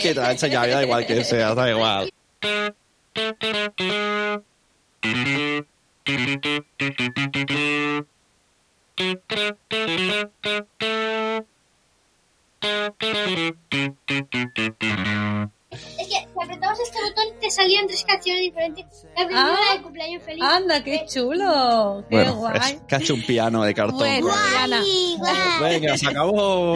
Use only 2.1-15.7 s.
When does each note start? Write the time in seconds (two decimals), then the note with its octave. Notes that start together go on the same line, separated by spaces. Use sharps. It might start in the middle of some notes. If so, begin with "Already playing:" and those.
2.44 G#3
3.17 A3
3.43 A3
3.54 G#3
3.80 F#3
3.90 G#3
5.04 A2
5.15 B2
5.25 C#3
5.35 D3
6.08 C#3
6.18 B2
6.27 C#3
6.45 D3
6.81 C#3
7.00 B2
7.18 C#3
7.35 C#3
7.50 C#3
7.54 D3
9.00 F#3
9.31 A3
9.36 G#3
9.72 A3
9.87 E3
9.98 F#3
10.09 G#3
10.45 G#3
10.82 A3
12.64 G#3
13.02 A3
13.14 G#3
13.25 F#3
13.36 E3
13.74 C#3
14.10 C#3
14.34 B2
14.58 A2
14.82 A2
14.90 G#2
14.97 F#2
15.05 G#2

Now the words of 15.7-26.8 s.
Es que si apretabas este botón te salían tres canciones diferentes. La primera Ah. de cumpleaños feliz. Anda, qué chulo. Qué Bueno, guay. es que ha hecho un piano de cartón. Bueno, Diana. Ay, guau. Venga, se acabó.